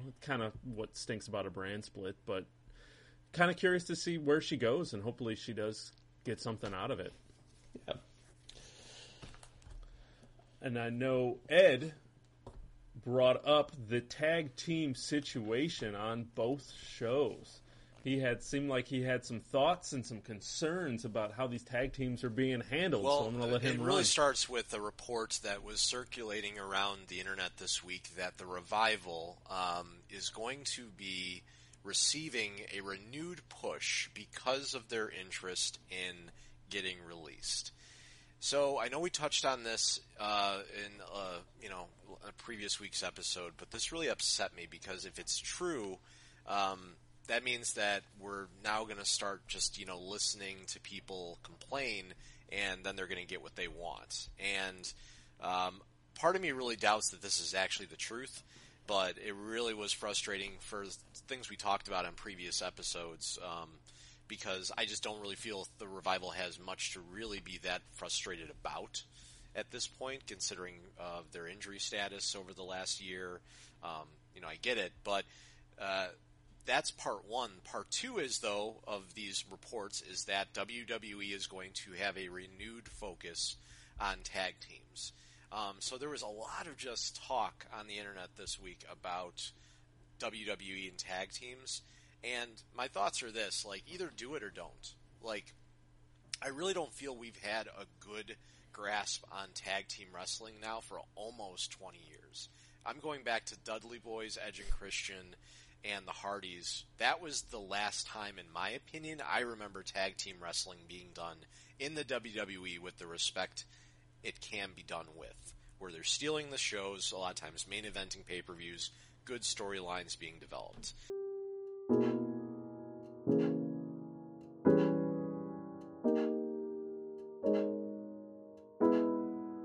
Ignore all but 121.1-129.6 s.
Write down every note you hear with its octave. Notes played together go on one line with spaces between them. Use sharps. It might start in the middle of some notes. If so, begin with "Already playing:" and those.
Already playing: G4
B2 A#3 E4 G#4
C#3 E3 A#3 C#4 G#4
E3 G3 C#4 G#4 B4
A#3 D#4 G4 A#4
G#3 D#4 A#4 C#5
G#3 B3 E4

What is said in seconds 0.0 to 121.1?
It's kind of what stinks about a brand split, but kind of curious to see where she goes and hopefully she does get something out of it. Yeah. and I know Ed brought up the tag team situation on both shows. He had seemed like he had some thoughts and some concerns about how these tag teams are being handled. Well, so I'm going to let him it run. really starts with a report that was circulating around the internet this week that the revival um, is going to be receiving a renewed push because of their interest in getting released. So I know we touched on this uh, in uh, you know a previous week's episode, but this really upset me because if it's true, um, that means that we're now going to start just you know listening to people complain, and then they're going to get what they want. And um, part of me really doubts that this is actually the truth, but it really was frustrating for things we talked about in previous episodes. Um, because I just don't really feel the revival has much to really be that frustrated about at this point, considering uh, their injury status over the last year. Um, you know, I get it, but uh, that's part one. Part two is though of these reports is that WWE is going to have a renewed focus on tag teams. Um, so there was a lot of just talk on the internet this week about WWE and tag teams. And my thoughts are this, like, either do it or don't. Like, I really don't feel we've had a good grasp on tag team wrestling now for almost 20 years. I'm going back to Dudley Boys, Edge and Christian, and the Hardys. That was the last time, in my opinion, I remember tag team wrestling being done in the WWE with the respect it can be done with. Where they're stealing the shows, a lot of times main eventing pay per views, good storylines being developed.